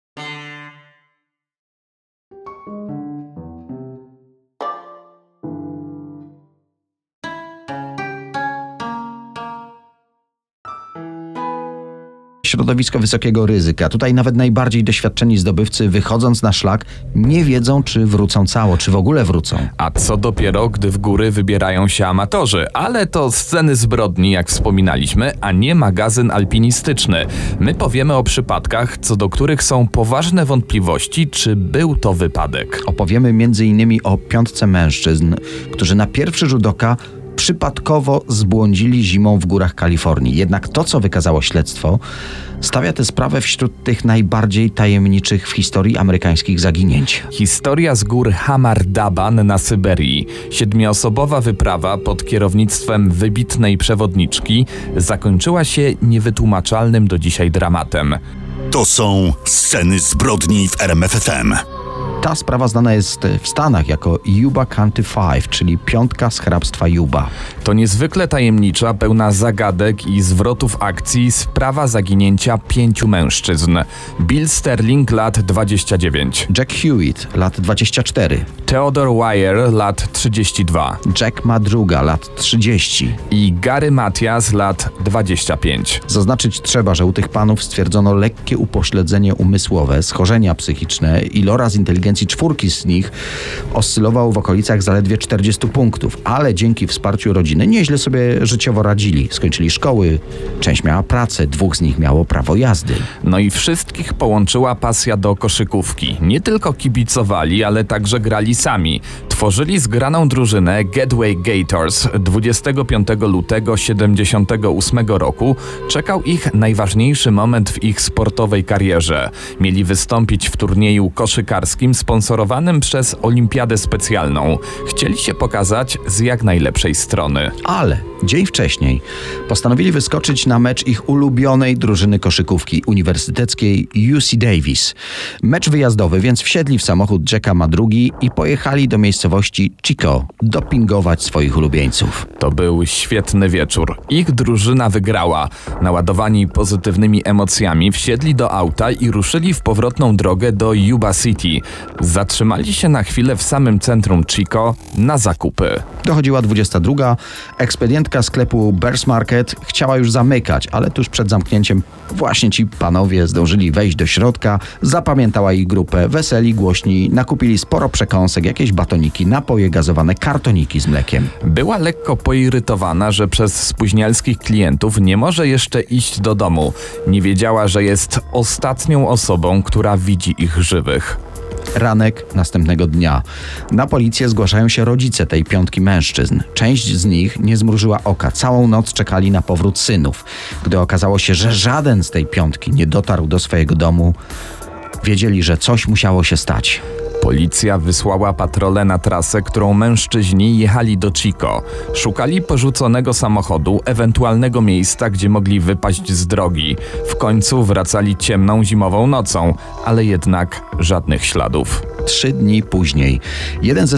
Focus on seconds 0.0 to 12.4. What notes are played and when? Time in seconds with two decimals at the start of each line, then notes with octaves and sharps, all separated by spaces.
0.17 D3
2.31 G4
2.46 C#6
2.67 G#3
2.88 D3
3.36 E2
3.69 C3
4.61 F3 D5
5.43 G2 D3 E3
7.24 E4
7.68 C#3
7.98 G4
8.34 C#4
8.80 A#3
9.36 A#3
10.65 D6 E6
10.95 E3
11.35 B3 B4 G#5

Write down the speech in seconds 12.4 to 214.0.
środowisko wysokiego ryzyka. Tutaj nawet najbardziej doświadczeni zdobywcy, wychodząc na szlak, nie wiedzą, czy wrócą cało, czy w ogóle wrócą. A co dopiero, gdy w góry wybierają się amatorzy, ale to sceny zbrodni, jak wspominaliśmy, a nie magazyn alpinistyczny. My powiemy o przypadkach, co do których są poważne wątpliwości, czy był to wypadek. Opowiemy m.in. o piątce mężczyzn, którzy na pierwszy rzut oka przypadkowo zbłądzili zimą w górach Kalifornii. Jednak to, co wykazało śledztwo, stawia tę sprawę wśród tych najbardziej tajemniczych w historii amerykańskich zaginięć. Historia z gór Hamar Daban na Syberii. Siedmioosobowa wyprawa pod kierownictwem wybitnej przewodniczki zakończyła się niewytłumaczalnym do dzisiaj dramatem. To są Sceny zbrodni w RMFFM. Ta sprawa znana jest w Stanach jako Yuba County Five, czyli piątka z hrabstwa Yuba. To niezwykle tajemnicza, pełna zagadek i zwrotów akcji sprawa zaginięcia pięciu mężczyzn. Bill Sterling, lat 29. Jack Hewitt, lat 24. Theodore Wire, lat 32. Jack Madruga, lat 30. I Gary Matias, lat 25. Zaznaczyć trzeba, że u tych panów stwierdzono lekkie upośledzenie umysłowe, schorzenia psychiczne i loraz inteligencji czwórki z nich oscylował w okolicach zaledwie 40 punktów, ale dzięki wsparciu rodziny nieźle sobie życiowo radzili. Skończyli szkoły, część miała pracę, dwóch z nich miało prawo jazdy. No i wszystkich połączyła pasja do koszykówki. Nie tylko kibicowali, ale także grali sami. Tworzyli zgraną drużynę Gateway Gators 25 lutego 78 roku. Czekał ich najważniejszy moment w ich sportowej karierze. Mieli wystąpić w turnieju koszykarskim sponsorowanym przez Olimpiadę Specjalną. Chcieli się pokazać z jak najlepszej strony. Ale dzień wcześniej postanowili wyskoczyć na mecz ich ulubionej drużyny koszykówki uniwersyteckiej UC Davis. Mecz wyjazdowy, więc wsiedli w samochód Jacka Madrugi i pojechali do miejscowości Chico dopingować swoich ulubieńców. To był świetny wieczór. Ich drużyna wygrała. Naładowani pozytywnymi emocjami wsiedli do auta i ruszyli w powrotną drogę do Yuba City. Zatrzymali się na chwilę w samym centrum Chico na zakupy. Dochodziła 22. Ekspedientka sklepu Bears Market chciała już zamykać, ale tuż przed zamknięciem właśnie ci panowie zdążyli wejść do środka. Zapamiętała ich grupę, weseli, głośni, nakupili sporo przekąsek, jakieś batoniki, napoje gazowane, kartoniki z mlekiem. Była lekko poirytowana, że przez spóźnialskich klientów nie może jeszcze iść do domu. Nie wiedziała, że jest ostatnią osobą, która widzi ich żywych. Ranek następnego dnia. Na policję zgłaszają się rodzice tej piątki mężczyzn. Część z nich nie zmrużyła oka. Całą noc czekali na powrót synów. Gdy okazało się, że żaden z tej piątki nie dotarł do swojego domu, wiedzieli, że coś musiało się stać. Policja wysłała patrole na trasę, którą mężczyźni jechali do Chico. Szukali porzuconego samochodu, ewentualnego miejsca, gdzie mogli wypaść z drogi. W końcu wracali ciemną zimową nocą, ale jednak żadnych śladów. Trzy dni później jeden ze